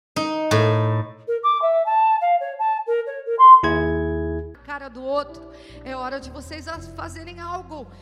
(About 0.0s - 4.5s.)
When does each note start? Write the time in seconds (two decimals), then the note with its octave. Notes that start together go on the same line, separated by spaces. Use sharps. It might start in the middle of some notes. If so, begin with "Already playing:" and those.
0.16 D#4
0.51 A2
1.27 A#4
1.42 D6
1.61 E5
1.86 A5
2.21 F5
2.40 C#5
2.59 A5
2.86 A#4
3.06 C#5
3.25 A#4
3.38 C6
3.63 D#2 E4 G#4 G#6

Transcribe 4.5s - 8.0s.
a cara do outro. É hora de vocês fazerem algo.